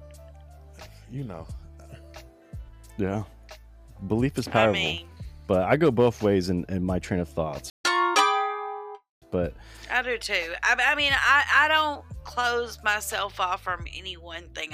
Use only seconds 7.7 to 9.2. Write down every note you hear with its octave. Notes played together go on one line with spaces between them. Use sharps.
F4 A#5 C#6
G#4 G5 B5 D6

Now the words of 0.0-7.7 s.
You know, Yeah. Belief is I powerful. mean, but I go both ways in, in my train of thoughts.